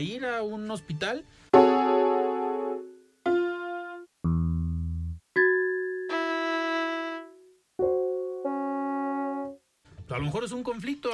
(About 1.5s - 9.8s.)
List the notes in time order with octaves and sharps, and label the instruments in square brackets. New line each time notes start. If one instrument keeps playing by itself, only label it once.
[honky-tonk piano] C4 F#4 G#4 A4 C#5
F4
[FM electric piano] E2
[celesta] F#4 G#6 A6
[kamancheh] E4
[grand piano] F#4 C5
[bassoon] C#4